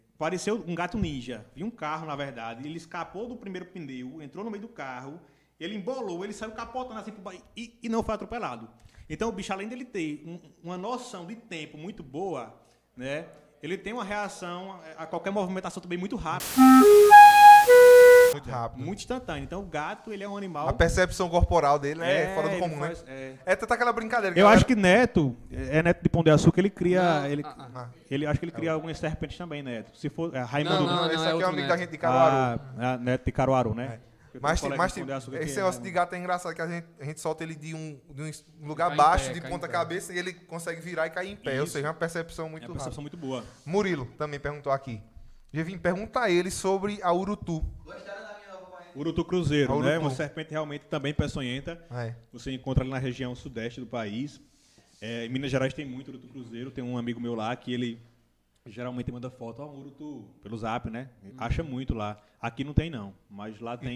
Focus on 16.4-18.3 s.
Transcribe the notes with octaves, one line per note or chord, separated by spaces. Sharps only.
C4
G#4
G#5
B4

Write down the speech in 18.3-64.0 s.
Muito rápido. Muito instantânea. Então, o gato, ele é um animal... A percepção corporal dele é, É, fora do comum, faz- né? é. É tanta aquela brincadeira. Eu galera- acho que Neto, é Neto de Pão de Açúcar, ele cria... Não, ele, ah, ah. ele acho que ele cria algumas serpentes também, Neto. Se for... É, Raimundo... Não, não, Não, esse é aqui é outro um amigo Neto. da gente de Caruaru. Ah, ah, Neto de Caruaru, né? Mas, tem, mas tem, Açúcar esse é negócio de gato é engraçado, que a gente, a gente solta ele de um, de um lugar baixo, pé, de ponta cabeça, e ele consegue virar e cair em pé. Ou Isso. seja, é uma percepção É muito uma rápida. percepção muito boa. Murilo também perguntou aqui. Jevim, pergunta a ele sobre a Urutu. Gostaram da minha nova? Urutu Cruzeiro, A né? urutu. Uma serpente realmente também peçonhenta. É. Você encontra ali na região sudeste do país. É, em Minas Gerais tem muito urutu cruzeiro. Tem um amigo meu lá que ele geralmente manda foto ao Urutu pelo zap, né? Acha muito lá. Aqui não tem, não. Mas lá tem.